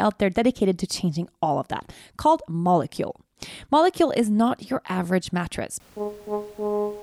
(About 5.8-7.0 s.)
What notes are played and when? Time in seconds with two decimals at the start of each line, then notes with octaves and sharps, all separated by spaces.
5.97 G#3
6.28 G#3
6.59 G#3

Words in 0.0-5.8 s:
out there dedicated to changing all of that, called Molecule. Molecule is not your average mattress.